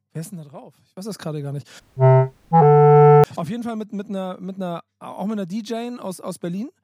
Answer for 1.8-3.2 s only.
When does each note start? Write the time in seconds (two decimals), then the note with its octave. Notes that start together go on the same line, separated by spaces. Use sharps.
1.99 C3
2.53 E3
2.61 D3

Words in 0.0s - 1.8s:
ist denn da drauf? Ich weiß das gerade gar nicht.